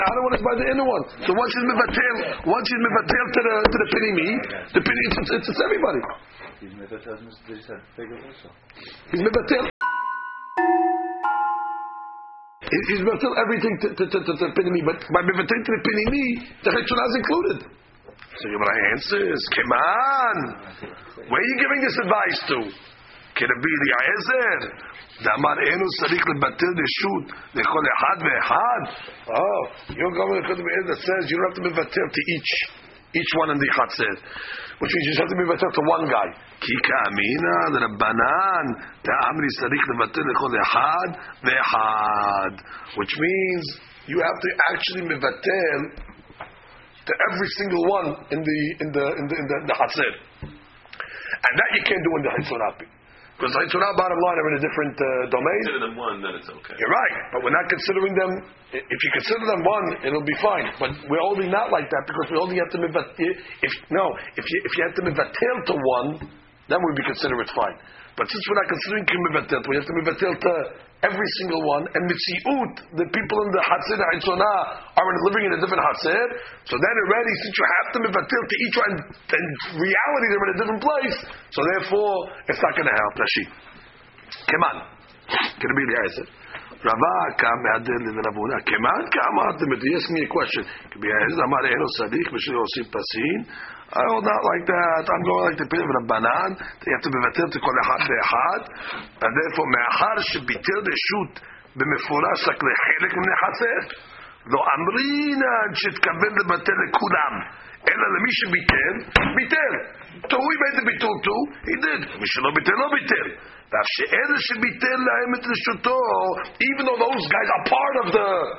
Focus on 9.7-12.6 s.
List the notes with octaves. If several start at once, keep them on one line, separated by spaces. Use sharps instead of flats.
B5 C6 F#6
E4 F4 F#5 A#5 A6
G#5 A#5 C6 F6